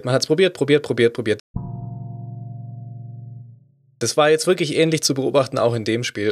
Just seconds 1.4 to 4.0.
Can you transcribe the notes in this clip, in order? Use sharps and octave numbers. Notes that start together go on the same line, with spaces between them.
A#2 C#3 F3 F#3